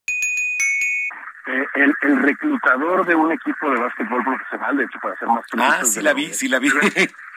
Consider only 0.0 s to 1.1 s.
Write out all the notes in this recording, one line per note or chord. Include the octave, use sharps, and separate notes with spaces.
D#7
D#7
D#7
C#7
D#7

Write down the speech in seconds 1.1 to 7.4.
eh, el, el reclutador de un equipo de básquetbol profesional, de hecho para ser más Ah, precisos, sí de la vi, sí la vi.